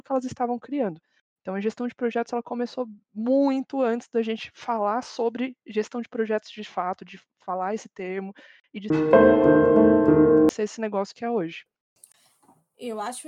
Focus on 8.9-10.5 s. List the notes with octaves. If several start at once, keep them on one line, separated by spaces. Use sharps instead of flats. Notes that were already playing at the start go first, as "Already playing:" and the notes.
Already playing: D#3
A3 C5
D#3
A3
D#3